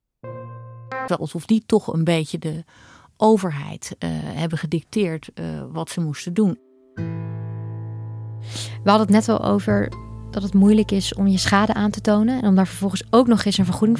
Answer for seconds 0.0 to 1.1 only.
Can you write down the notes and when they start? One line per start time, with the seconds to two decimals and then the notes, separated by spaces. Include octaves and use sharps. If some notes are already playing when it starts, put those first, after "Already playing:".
0.23 A#2 C5
0.92 C4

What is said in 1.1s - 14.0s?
wel alsof die toch een beetje de overheid hebben gedicteerd wat ze moesten doen. We hadden het net al over dat het moeilijk is om je schade aan te tonen en om daar vervolgens ook nog eens een vergoeding